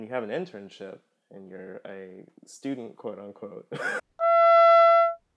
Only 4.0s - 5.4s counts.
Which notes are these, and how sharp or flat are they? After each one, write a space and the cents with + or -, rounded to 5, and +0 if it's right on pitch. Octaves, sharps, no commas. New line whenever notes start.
E5 +35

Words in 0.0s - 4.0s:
you have an internship and you're a student, quote unquote,